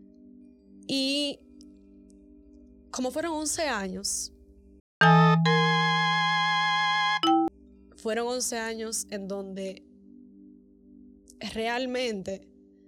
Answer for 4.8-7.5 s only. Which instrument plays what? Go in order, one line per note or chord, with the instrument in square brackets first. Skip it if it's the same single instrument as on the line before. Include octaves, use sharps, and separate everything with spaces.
[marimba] E3 G#5 [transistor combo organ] A4 D#5
[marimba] A#4 [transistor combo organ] G#5 C6
[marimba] E4 G5